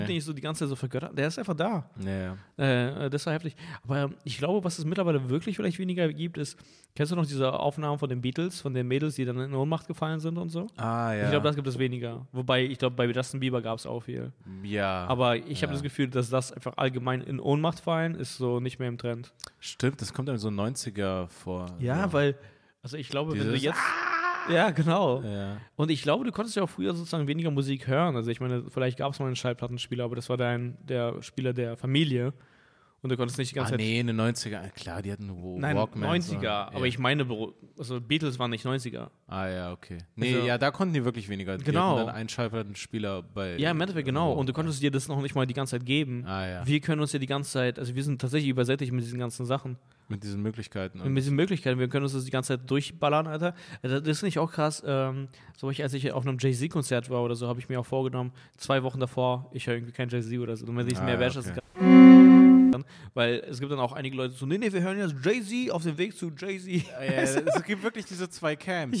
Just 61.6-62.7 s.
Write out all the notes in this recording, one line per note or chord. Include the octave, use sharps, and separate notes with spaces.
F#3 C4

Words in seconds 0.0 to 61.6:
Nee. den ich so die ganze Zeit so vergöttert, der ist einfach da. Ja, ja. Äh, das war heftig. Aber ich glaube, was es mittlerweile wirklich vielleicht weniger gibt, ist, kennst du noch diese Aufnahmen von den Beatles, von den Mädels, die dann in Ohnmacht gefallen sind und so? Ah, ja. Ich glaube, das gibt es weniger. Wobei, ich glaube, bei Justin Bieber gab es auch viel. ja. Aber ich habe Ja. das Gefühl, dass das einfach allgemein in Ohnmacht fallen ist so nicht mehr im Trend. Stimmt, das kommt dann so 90er vor. Ja, weil, also ich glaube, wenn du Dieses jetzt. Ja, genau. Ja. Und ich glaube, du konntest ja auch früher sozusagen weniger Musik hören. Also ich meine, vielleicht gab es mal einen Schallplattenspieler, aber das war dein, der Spieler der Familie. Und du konntest nicht die ganze ah, Zeit. nee, eine 90er. Klar, die hatten Wo- Nein, Walkmans. 90er. Ja. Aber ich meine, also Beatles waren nicht 90er. Ah, ja, okay. Nee, Also- ja, da konnten die wirklich weniger. Die Genau. hatten dann einschaltenden Spieler bei. Ja, im Endeffekt genau. Und du konntest dir das noch nicht mal die ganze Zeit geben. Ah, ja. Wir können uns ja die ganze Zeit, also wir sind tatsächlich übersättigt mit diesen ganzen Sachen. Mit diesen Möglichkeiten. Mit diesen Möglichkeiten, wir können uns das die ganze Zeit durchballern, Alter. Also Das finde ich auch krass. Ähm, so ich, als ich auf einem Jay-Z-Konzert war oder so, habe ich mir auch vorgenommen, zwei Wochen davor, ich höre irgendwie kein Jay-Z oder so, damit ich es Ah, mehr ja, wertschätzen okay.